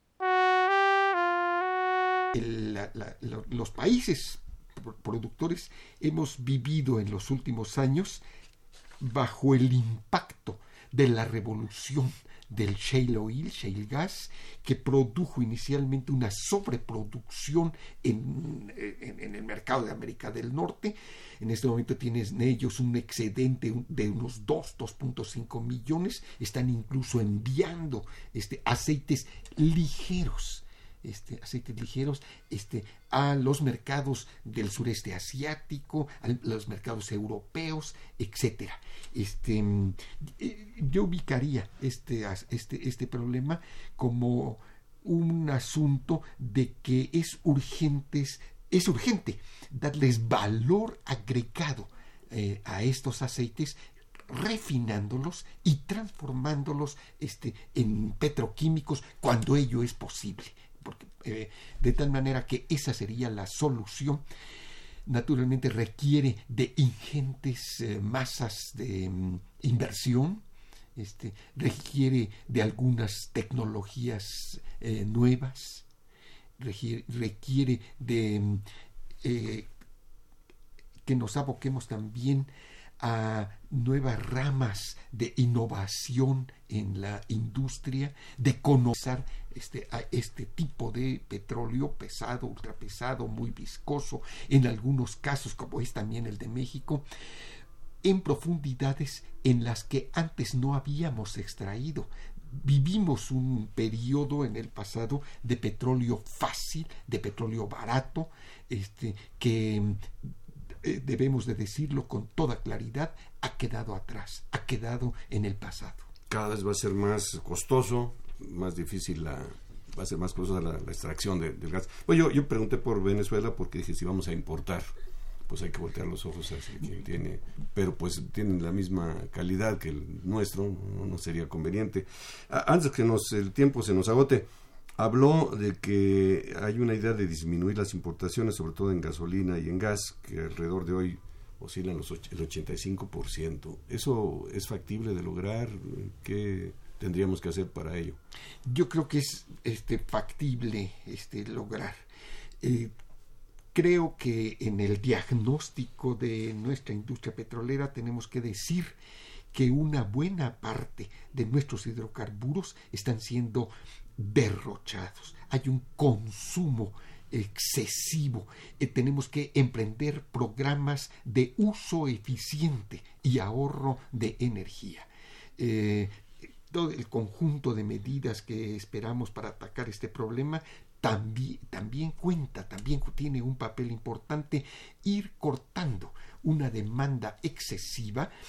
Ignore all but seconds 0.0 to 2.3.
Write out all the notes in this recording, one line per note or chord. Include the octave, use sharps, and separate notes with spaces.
F#4
G4
F4
F#4